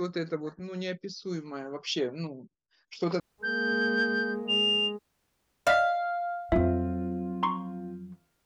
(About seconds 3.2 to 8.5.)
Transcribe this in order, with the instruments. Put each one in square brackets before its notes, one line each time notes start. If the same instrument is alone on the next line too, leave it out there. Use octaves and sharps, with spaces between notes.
[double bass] G#3 A#3 [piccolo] G6
[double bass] G#3 [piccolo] F7
[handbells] D5 D#5 B6 [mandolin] F5
[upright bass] F2 F#3 [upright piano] C4 F4 [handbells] E5
[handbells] A#5 C6 C#6